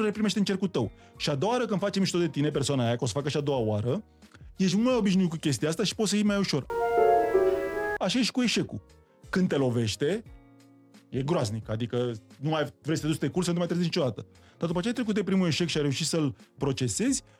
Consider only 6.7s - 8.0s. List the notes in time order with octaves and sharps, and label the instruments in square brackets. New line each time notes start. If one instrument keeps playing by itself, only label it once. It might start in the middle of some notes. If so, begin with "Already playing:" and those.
Already playing: [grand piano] A#4
[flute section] F5
[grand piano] A4 [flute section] C#5
[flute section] E4
[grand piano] G4 [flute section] C#5
[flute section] E4
G#4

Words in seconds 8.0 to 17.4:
Așa e și cu eșecul. Când te lovește, e groaznic, adică nu mai vrei să te duci să te curse, nu mai trezi niciodată. Dar după ce ai trecut de primul eșec și ai reușit să-l procesezi,